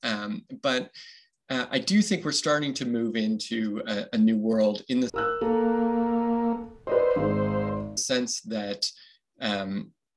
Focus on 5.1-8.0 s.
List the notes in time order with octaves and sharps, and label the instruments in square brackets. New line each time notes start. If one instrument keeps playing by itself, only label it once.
[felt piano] A#4 E6 F#6
[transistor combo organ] A#3 [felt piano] A4
[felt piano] B4 D5 D#5 [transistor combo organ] C5
[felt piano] G#1 G#3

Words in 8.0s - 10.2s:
sense that um,